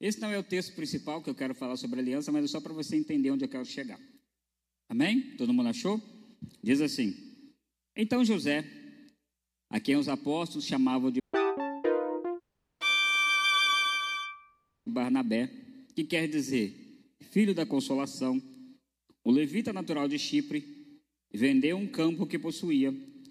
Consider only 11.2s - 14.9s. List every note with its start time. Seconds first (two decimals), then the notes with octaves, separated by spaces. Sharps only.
11.33 E4 G4 F#5 A5 D6 D#6
11.57 C#4 A5
11.84 D#4 F4 A#4 B4
12.24 F4
12.82 D6 G6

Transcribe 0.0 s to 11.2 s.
Esse não é o texto principal que eu quero falar sobre aliança, mas é só para você entender onde eu quero chegar. Amém? Todo mundo achou? Diz assim: Então José, a quem os apóstolos chamavam de